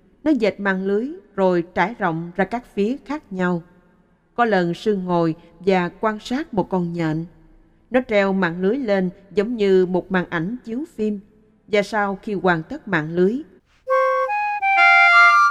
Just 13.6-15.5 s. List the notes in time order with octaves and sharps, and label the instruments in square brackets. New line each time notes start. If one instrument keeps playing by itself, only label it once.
[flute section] C5 C#6
G#5
G5
[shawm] F5
[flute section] D6 F6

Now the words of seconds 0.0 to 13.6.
Nó dệt màn lưới rồi trải rộng ra các phía khác nhau. Có lần sư ngồi và quan sát một con nhện. Nó treo mạng lưới lên giống như một màn ảnh chiếu phim. Và sau khi hoàn tất mạng lưới,